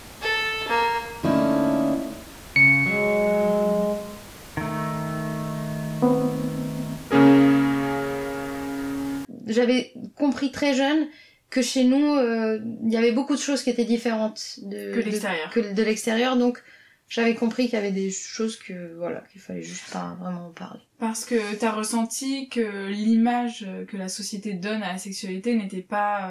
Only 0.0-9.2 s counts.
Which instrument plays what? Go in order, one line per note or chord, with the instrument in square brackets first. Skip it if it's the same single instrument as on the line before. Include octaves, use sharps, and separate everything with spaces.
[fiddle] A4
A#3
[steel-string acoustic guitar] D3 A3 A#3 C#4 D#4 E4
[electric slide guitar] C#3 [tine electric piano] C#7
[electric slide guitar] F#3 [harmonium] G#3
[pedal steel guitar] D#3 A3
[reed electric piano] B3 C4
[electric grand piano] C#3 A#3 C#4 G#4 A#4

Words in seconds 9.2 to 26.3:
j'avais compris très jeune que chez nous, euh, il y avait beaucoup de choses qui étaient différentes de, Que l'extérieur. de l'extérieur. Donc, j'avais compris qu'il y avait des choses que voilà qu'il fallait juste pas vraiment en parler. Parce que t'as ressenti que l'image que la société donne à la sexualité n'était pas